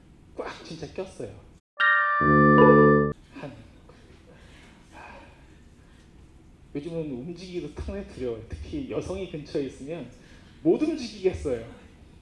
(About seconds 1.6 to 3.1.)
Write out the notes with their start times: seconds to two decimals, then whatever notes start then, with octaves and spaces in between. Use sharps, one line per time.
1.80 D5 F6 G6 A#6
2.21 D2
2.58 A4 B4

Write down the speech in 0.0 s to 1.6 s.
꽉 진짜 꼈어요.